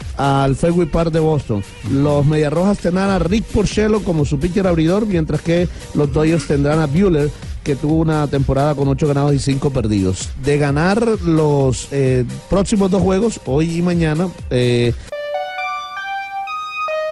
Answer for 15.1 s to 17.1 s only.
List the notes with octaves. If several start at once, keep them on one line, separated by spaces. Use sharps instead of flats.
D5
F#5
D6
G5
D#6
D#5